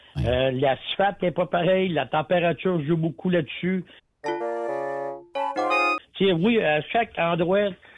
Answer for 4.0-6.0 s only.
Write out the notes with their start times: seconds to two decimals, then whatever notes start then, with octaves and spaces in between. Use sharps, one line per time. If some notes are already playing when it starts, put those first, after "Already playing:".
4.24 D3 F4 A5 A#6
4.41 A#3 D5
4.68 C#3
5.35 C#4 C#5 A5 B5
5.56 G#2 D#4 F4 C5 F#5 G5 D6
5.70 G#4 C#5 D#6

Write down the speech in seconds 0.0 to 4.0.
Euh, L'asphalte est pas pareil. La température joue beaucoup là-dessus.